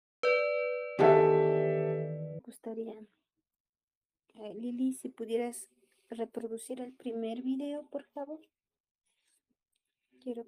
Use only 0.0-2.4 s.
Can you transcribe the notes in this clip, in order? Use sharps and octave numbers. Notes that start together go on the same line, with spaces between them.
B4 D5
E2 D#3 E3 G4 A4 E5